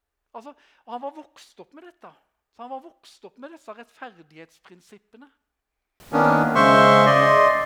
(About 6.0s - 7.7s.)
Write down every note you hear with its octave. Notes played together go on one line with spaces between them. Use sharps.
D#3 A#3 B3 C#4 D4
C#3 G#3 C5 E5 C6 C#6
D5 D#5 C6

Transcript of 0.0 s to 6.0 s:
Altså, Han var vokst opp med dette. Så Han var vokst opp med disse rettferdighetsprinsippene.